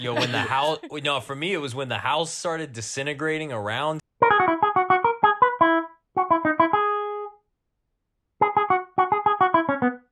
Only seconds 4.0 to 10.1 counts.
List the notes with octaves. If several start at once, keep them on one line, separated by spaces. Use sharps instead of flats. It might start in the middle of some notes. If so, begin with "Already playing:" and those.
A#4
G#4
F#4
E4
G#4
F#4
F#4
A#4
G#4
B4
E4
F#4
E4
D#4
E4
G#4
G#4
G#4
F#4
F#4
G#4
G#4
F#4
E4
C#4
B3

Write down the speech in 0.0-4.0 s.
Yo, when the house, no, for me it was when the house started disintegrating around